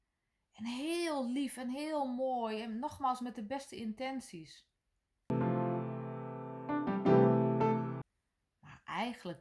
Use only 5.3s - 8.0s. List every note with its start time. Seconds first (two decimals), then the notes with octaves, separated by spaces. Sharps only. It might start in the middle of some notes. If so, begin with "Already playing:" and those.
Already playing: C3 E3 A3
5.41 F3 F4
6.69 D4
6.87 G3 G4
7.05 C3 E3 G3 A3 G4
7.60 A3 A4